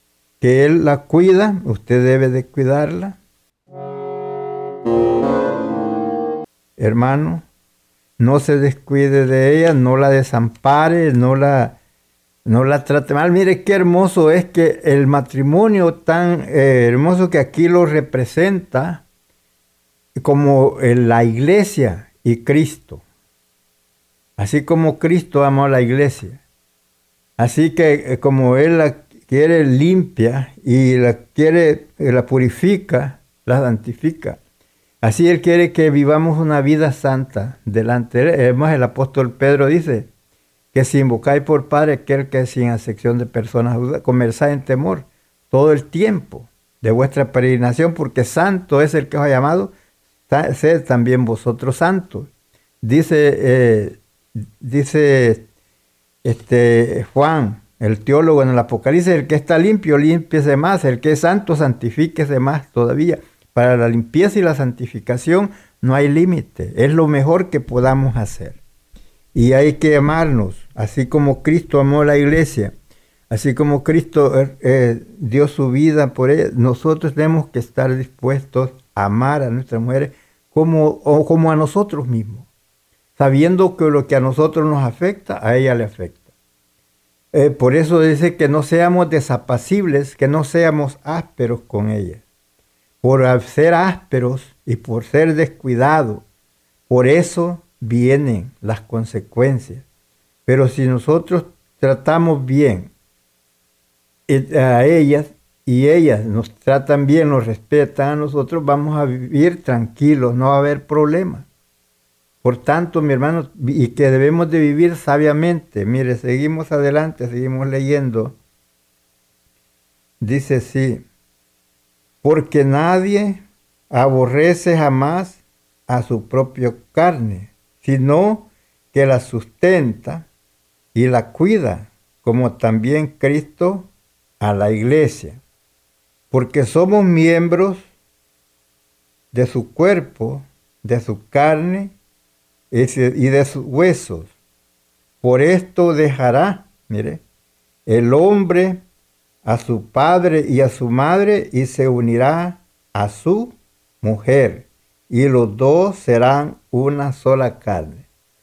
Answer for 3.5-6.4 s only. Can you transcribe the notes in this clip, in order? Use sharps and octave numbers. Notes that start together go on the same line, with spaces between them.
C#3 F#3
D#2 A#2 C#3 C4
C#3 D4 B4 C5
A2
D#3 A#3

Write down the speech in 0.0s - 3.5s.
que Él la cuida, usted debe de cuidarla,